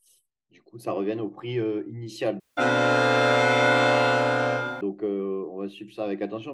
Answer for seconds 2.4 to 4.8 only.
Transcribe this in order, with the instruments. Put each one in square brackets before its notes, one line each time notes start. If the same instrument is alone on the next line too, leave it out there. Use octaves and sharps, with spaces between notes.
[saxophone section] B2 D3 C4 D4 F5